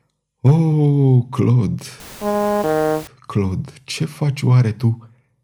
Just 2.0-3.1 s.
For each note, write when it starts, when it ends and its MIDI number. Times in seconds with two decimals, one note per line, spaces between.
2.22 2.61 56
2.64 2.95 51